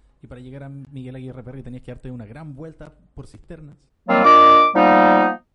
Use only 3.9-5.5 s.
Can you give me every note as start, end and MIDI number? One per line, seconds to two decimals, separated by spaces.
4.09 4.21 51
4.09 4.21 54
4.09 4.21 55
4.09 4.21 58
4.09 4.21 60
4.09 4.21 65
4.24 4.65 46
4.24 4.65 62
4.24 4.65 75
4.24 4.65 86
4.75 5.29 53
4.75 5.29 55
4.75 5.29 58
4.75 5.29 59
4.75 5.29 63